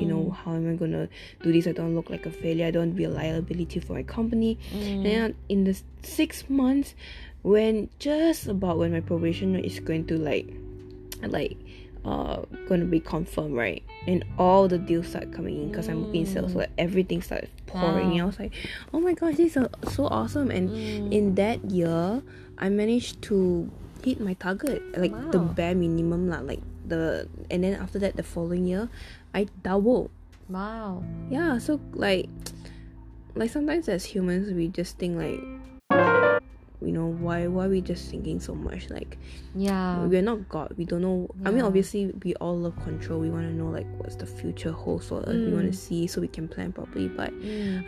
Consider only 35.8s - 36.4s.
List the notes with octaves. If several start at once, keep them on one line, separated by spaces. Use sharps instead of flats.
G#2 F3 C#5
C5
A#4
B4
D5